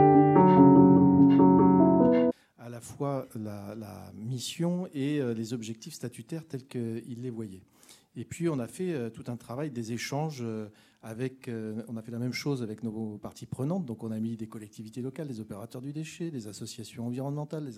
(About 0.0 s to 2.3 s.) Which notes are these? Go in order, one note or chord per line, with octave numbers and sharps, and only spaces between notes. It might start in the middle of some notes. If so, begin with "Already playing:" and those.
Already playing: D3 D4 G4
D3
F#3
C#3
F#3
F#3
C#3
F#3
F#3
E4
B3